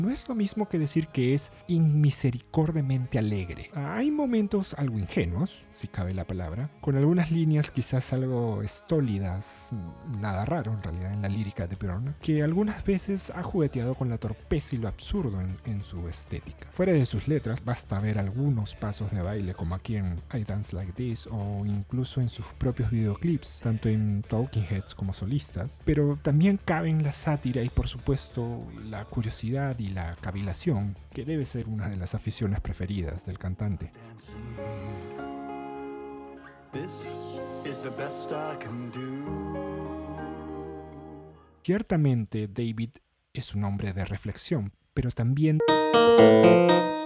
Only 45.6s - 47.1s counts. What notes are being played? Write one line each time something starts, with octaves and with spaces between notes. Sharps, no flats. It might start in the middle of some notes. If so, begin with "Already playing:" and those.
Already playing: A#4
D#4
A#3
A#4
A2 B4
F3
D#4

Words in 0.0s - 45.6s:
no es lo mismo que decir que es inmisericordiamente alegre. Hay momentos algo ingenuos, si cabe la palabra, con algunas líneas quizás algo estólidas, nada raro en realidad en la lírica de Björn, que algunas veces ha jugueteado con la torpeza y lo absurdo en, en su estética. Fuera de sus letras, basta ver algunos pasos de baile como aquí en I Dance Like This o incluso en sus propios videoclips, tanto en Talking Heads como solistas, pero también caben la sátira y por supuesto la curiosidad y la cavilación, que debe ser una de las aficiones preferidas del cantante. Ciertamente David es un hombre de reflexión, pero también